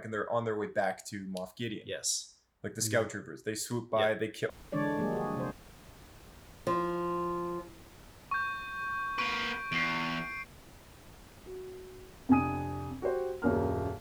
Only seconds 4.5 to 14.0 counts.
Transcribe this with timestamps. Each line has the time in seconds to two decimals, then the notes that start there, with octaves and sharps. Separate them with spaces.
4.72 D3 E3 G#3 D4 C#5 D5
4.97 F3 G3 G#3 A#3 G#4
5.13 F#4 G#4
5.36 C3 C5
6.67 F3
8.31 C#6 G6
9.19 A#3 B4 C#6 D7
9.72 E2 C7 D7
11.46 F#4
12.29 F2 C3 D4 G#5 D#6 D#7
13.02 F#4 G4 C5
13.42 D#1 A#1 F#2 A#4 F6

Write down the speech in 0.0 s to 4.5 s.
and they're on their way back to Moff Gideon. Yes. like the scout troopers, they swoop by, they kill.